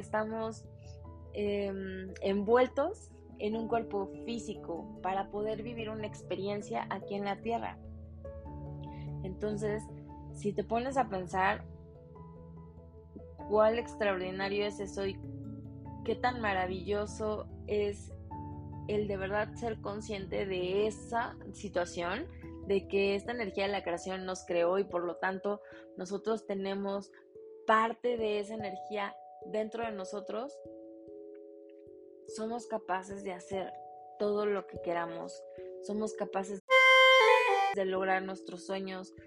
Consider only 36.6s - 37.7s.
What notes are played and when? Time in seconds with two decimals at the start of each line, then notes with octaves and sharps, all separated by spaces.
36.71 C5
37.21 A4
37.28 B4
37.48 G4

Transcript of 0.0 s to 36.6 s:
estamos em, envueltos en un cuerpo físico para poder vivir una experiencia aquí en la tierra. Entonces, si te pones a pensar cuál extraordinario es eso y qué tan maravilloso es el de verdad ser consciente de esa situación, de que esta energía de la creación nos creó y por lo tanto nosotros tenemos parte de esa energía dentro de nosotros, somos capaces de hacer todo lo que queramos, somos capaces